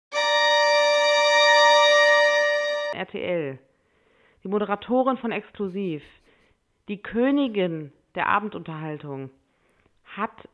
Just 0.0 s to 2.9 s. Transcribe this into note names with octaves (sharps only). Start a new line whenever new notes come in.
D5 A#5